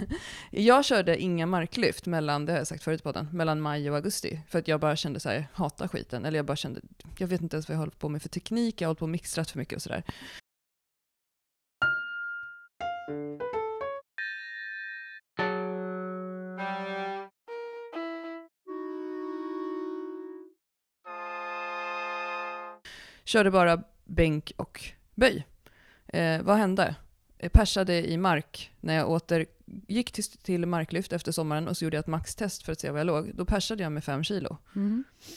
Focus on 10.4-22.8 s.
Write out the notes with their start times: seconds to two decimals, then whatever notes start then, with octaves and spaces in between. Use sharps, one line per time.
11.82 F6
12.81 F5
13.08 D3
13.40 B4
13.53 A4
13.81 C#5
14.18 G6 A6 A#6 D#7
15.39 F#3 G#4 D5 A5
16.58 G3
17.48 A#4
17.93 E4
18.68 D#4 E4 F#4
21.07 G#3 F4 C5 A5 D#6